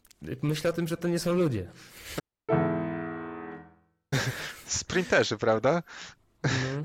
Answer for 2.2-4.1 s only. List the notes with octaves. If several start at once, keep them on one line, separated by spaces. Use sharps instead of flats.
E2 G#2 E4 A4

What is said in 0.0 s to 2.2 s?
Myślę o tym, że to nie są ludzie.